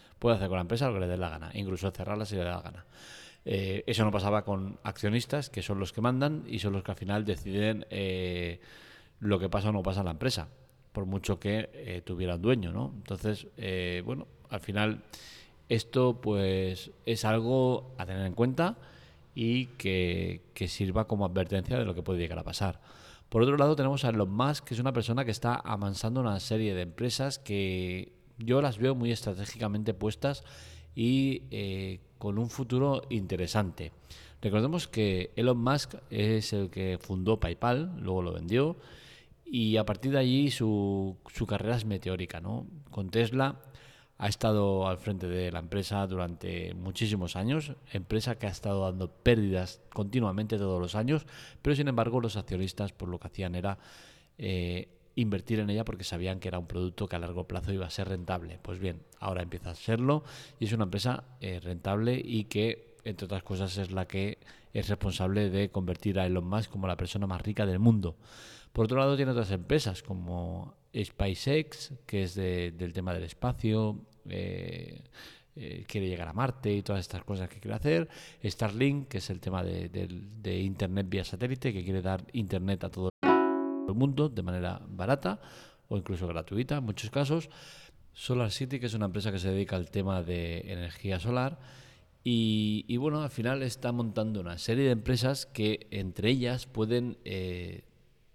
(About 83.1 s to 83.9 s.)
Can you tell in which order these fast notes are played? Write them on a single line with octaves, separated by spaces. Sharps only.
C#4 F#4 E4